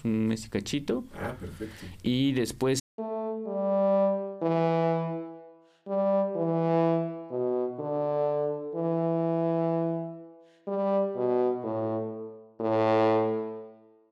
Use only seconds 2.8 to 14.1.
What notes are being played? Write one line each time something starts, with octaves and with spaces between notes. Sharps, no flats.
A3
G3
E3
G3
E3
B2
D3
E3
G3
B2
A2
A2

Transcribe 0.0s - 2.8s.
un mes y cachito. Ah, perfecto. Y después